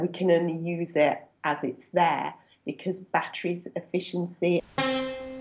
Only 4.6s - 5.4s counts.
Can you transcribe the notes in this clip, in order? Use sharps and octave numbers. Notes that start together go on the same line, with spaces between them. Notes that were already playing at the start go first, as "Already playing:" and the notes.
C4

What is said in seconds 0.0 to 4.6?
we can only use it as it's there because batteries efficiency